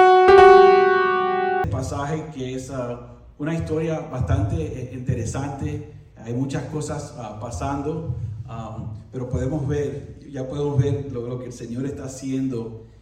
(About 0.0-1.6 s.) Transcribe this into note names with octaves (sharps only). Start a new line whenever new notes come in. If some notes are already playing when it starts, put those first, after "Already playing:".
Already playing: F#4
G4
F#4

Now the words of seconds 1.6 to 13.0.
pasaje que es uh, una historia bastante eh, interesante. Hay muchas cosas uh, pasando, um, pero podemos ver ya podemos ver lo, que el Señor está haciendo